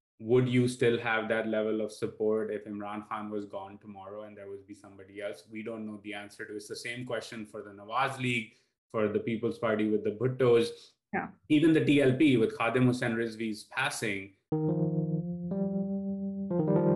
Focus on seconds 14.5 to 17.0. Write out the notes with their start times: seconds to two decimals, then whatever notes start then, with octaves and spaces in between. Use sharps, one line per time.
14.52 D#3
14.69 F3
15.51 G3
16.51 F3
16.59 D#3
16.68 G3
16.76 F3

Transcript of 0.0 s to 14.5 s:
would you still have that level of support if Imran Khan was gone tomorrow and there would be somebody else? We don't know the answer to. It's the same question for the Nawaz League, for the People's Party with the Bhuttos. Yeah. Even the TLP with Khadim Hussain Rizvi's passing,